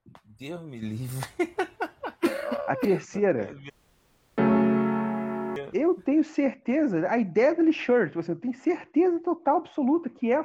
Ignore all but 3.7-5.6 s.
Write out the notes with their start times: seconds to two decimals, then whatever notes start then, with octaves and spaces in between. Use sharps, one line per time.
4.38 C#3 F#3 A3 C#4 A4